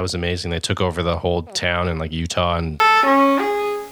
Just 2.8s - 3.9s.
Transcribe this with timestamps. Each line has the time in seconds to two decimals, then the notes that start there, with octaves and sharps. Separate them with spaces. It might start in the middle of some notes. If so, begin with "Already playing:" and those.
Already playing: A4
3.05 C#4
3.39 G#4